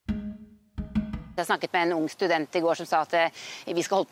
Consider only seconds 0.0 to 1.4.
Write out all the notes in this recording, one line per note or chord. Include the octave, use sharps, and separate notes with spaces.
G#3
G#3
G#3
E3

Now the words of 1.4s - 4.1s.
Jeg snakket med en ung student i går som sa at eh, vi skal holde